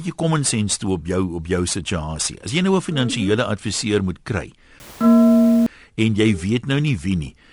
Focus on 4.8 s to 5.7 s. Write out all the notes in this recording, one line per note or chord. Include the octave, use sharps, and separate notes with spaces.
A#3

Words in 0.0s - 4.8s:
bietjie common sense toe op jou op jou situasie. As jy nou 'n finansiële adviseur moet kry